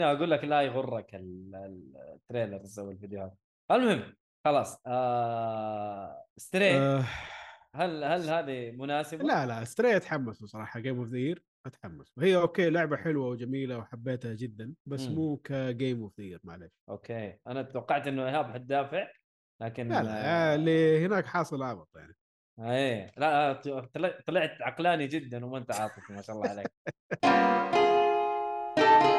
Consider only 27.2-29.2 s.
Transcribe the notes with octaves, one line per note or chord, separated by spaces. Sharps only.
G3 A#3 B3 C#4 F4
F4 G#4
D#4 G4 A4
F4 G#4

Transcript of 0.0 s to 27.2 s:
هنا أقول لك لا يغرك ال- ال- ال trailers أو الفيديوهات المهم خلاص آه Stray آه هل هل هذه مناسبة؟ لا لا Stray اتحمس بصراحه Game of the Year أتحمس. وهي okay لعبة حلوة وجميلة وحبيتها جدا بس مم. مو ك Game of the معلش okay. أنا توقعت إنه إيهاب حتدافع لكن لا لا آه، اللي هناك حاصل عبط يعني. إيه. لا طلع- طلعت عقلاني جدا وما أنت عاطفي ما شاء الله عليك.